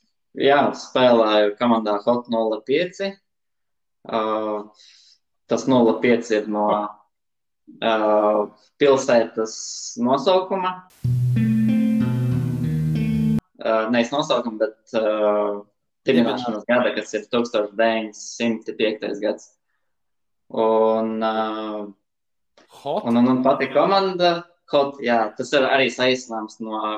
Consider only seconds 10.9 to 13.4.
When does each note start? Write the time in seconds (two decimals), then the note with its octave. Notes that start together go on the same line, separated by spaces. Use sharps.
11.04 B2
11.36 A3
11.68 C4
12.00 B2
12.31 D#2
12.63 D#3
12.95 A3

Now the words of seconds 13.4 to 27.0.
Uh, Nevis nosaukuma, bet uh, dibināšanas gada, kas ir 1905. gads. Un uh. Un, un, un pati komanda, hot, jā, tas ir arī saistāms no